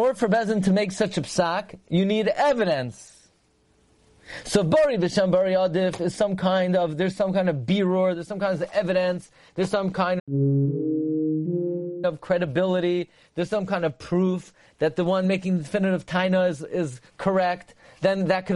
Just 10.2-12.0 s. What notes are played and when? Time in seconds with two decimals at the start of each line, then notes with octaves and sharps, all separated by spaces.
10.29 C#3
10.68 D#3
11.46 F3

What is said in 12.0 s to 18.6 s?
of credibility, there's some kind of proof that the one making the definitive taina is, is correct, then that could